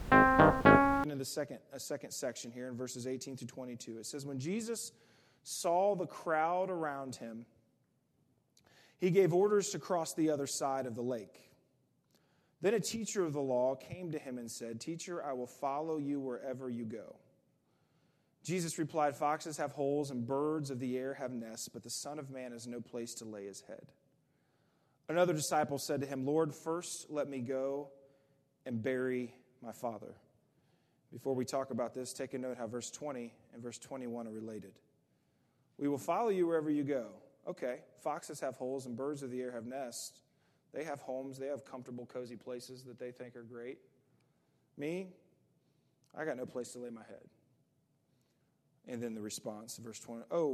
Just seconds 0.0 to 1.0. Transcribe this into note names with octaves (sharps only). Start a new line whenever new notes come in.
G#1 C4
G2 D#3
G#1 C#4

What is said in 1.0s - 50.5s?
into the second, a second section here in verses 18 to 22. It says, When Jesus saw the crowd around him, he gave orders to cross the other side of the lake. Then a teacher of the law came to him and said, Teacher, I will follow you wherever you go. Jesus replied, Foxes have holes and birds of the air have nests, but the Son of Man has no place to lay his head. Another disciple said to him, Lord, first let me go and bury my father. Before we talk about this, take a note how verse 20 and verse 21 are related. We will follow you wherever you go. Okay, foxes have holes and birds of the air have nests. They have homes, they have comfortable, cozy places that they think are great. Me, I got no place to lay my head. And then the response, verse 20, oh,